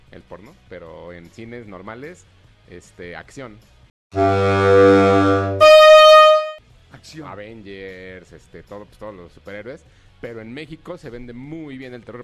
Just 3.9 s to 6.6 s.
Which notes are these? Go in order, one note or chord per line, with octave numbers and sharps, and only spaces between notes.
G2
D#5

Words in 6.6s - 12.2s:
Acción. Avengers, este, todo, pues, todos los superhéroes. Pero en México se vende muy bien el terror.